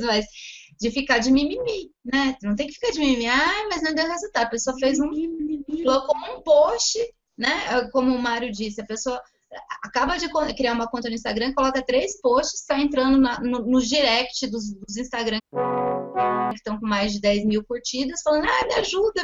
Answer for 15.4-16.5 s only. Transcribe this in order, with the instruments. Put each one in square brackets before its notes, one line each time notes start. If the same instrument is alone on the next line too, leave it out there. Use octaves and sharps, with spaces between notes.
[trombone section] C#3 F#3 B3 B4
B2 G#3 B3 F#4